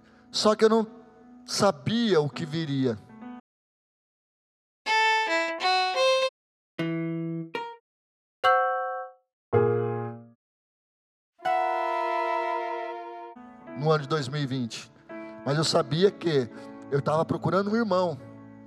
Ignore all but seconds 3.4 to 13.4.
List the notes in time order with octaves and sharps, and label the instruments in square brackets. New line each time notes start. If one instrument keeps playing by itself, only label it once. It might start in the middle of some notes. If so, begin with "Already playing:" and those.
[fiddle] A4
E4
F#4
C5
[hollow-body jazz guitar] E3
A#4
[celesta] C5 F#5 C#6 E6 G6 F#7
[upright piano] A#2 A#3 G#4
[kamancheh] F4 A#4 [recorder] E5 [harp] F#5 [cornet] B5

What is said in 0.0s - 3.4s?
Só que eu não sabia o que viria